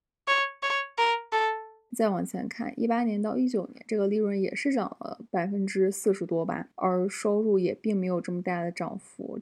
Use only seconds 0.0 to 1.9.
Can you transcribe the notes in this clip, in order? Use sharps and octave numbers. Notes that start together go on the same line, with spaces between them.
C#5
C#5
A#4
A4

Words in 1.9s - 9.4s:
再往前看，一八年到一九年这个利润也是涨了百分之四十多吧，而收入也并没有这么大的涨幅。